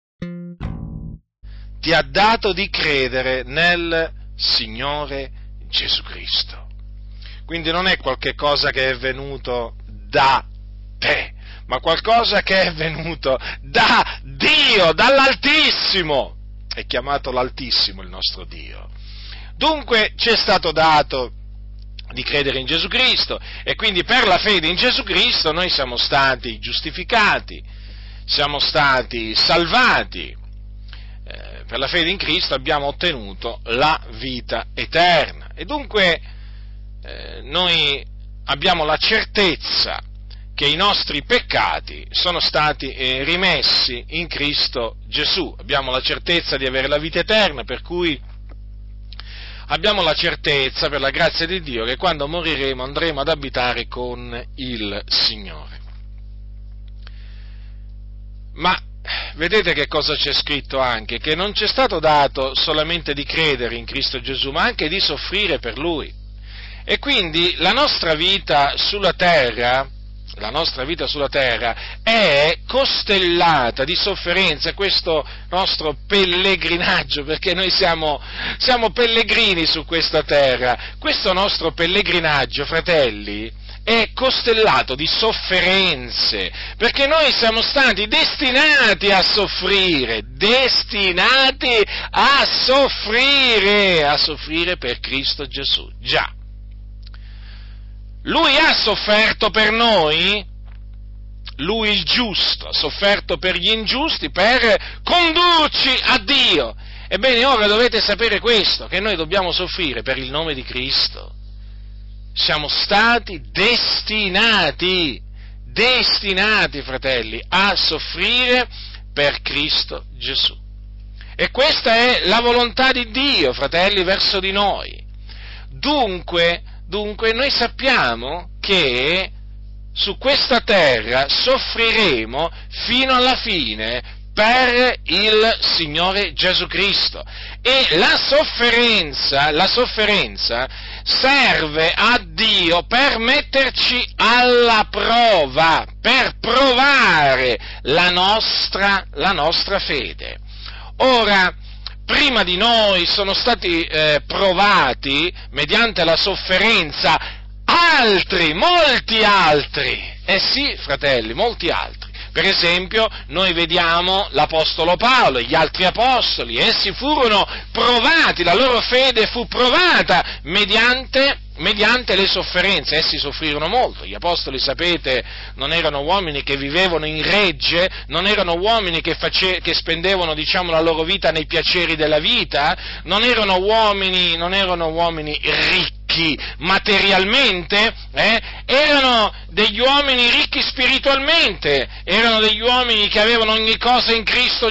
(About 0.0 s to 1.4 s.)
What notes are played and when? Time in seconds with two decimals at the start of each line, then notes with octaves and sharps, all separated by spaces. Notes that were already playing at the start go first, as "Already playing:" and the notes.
0.22 F3
0.60 D#1 A1 D#2